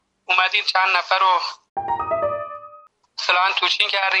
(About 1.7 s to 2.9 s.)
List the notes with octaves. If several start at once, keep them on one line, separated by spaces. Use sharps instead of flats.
G5
A#5
D#6
E5
D5